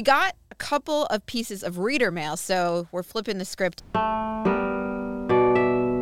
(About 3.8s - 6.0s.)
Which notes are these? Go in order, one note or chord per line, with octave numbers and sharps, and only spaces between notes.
A3
G3 B3 A#4
B2 D5
E5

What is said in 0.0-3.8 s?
got couple of pieces of reader mail, so we're flipping the script